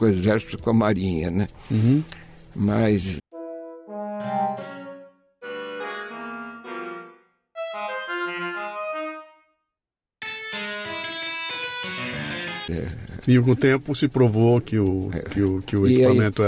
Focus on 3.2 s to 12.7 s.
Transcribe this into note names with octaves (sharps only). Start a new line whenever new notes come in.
E4 B4
G#3
C3 G3
F#3 C#4
D2 G3 F#4 B4
G#3 A#3 F#4 G#4
E2 A#3
F3 G3 A#3 B3 F#4
E5
G#3
C5
F4
F3
F4
G#3
D#5
D#4
A4
G#3
E4
E4
E4
B4
B4
F#3
B2
D2
F3
G#4